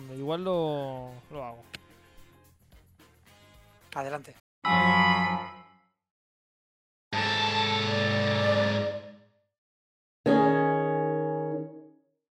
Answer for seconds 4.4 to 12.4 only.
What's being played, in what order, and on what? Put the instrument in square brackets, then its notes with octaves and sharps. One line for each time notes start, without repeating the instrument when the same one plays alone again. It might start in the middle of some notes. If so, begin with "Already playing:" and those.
[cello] F#2 F3 [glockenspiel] G#5 E6 [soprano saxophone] B5
[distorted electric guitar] G#2 A4 [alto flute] A5
[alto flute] D5
[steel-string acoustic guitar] D#3 C#4 G#4